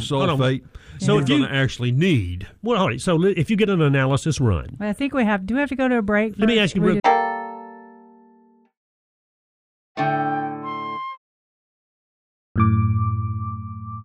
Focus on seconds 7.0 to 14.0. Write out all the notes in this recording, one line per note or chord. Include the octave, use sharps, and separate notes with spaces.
G3 A#3 A4
A2 D3 G5
C6
F#2 A2 D6